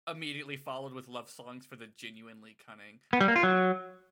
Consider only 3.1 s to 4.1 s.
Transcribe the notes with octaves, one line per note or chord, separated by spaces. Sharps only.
B3
G3
A#3
F4
F#3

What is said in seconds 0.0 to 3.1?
immediately followed with love songs for the genuinely cunning.